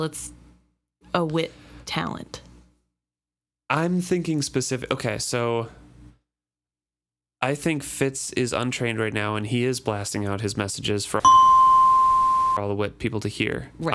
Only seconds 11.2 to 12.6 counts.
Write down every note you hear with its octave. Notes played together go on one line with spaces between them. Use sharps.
C6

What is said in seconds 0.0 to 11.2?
It's a wit talent. I'm thinking specific. Okay, so I think Fitz is untrained right now, and he is blasting out his messages for